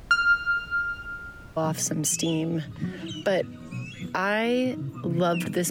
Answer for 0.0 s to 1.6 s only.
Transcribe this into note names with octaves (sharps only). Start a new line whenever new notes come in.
F6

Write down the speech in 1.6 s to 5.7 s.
off some steam. But I loved this